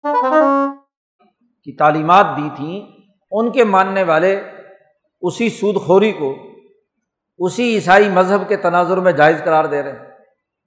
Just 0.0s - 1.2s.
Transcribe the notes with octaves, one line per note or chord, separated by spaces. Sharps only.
D4
B4
C4
D#4
C#4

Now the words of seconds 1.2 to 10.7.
کی تعلیمات دی تھیں، ان کے ماننے والے اسی سود خوری کو اسی عیسائی مذہب کے تناظر میں جائز قرار دے رہے ہیں۔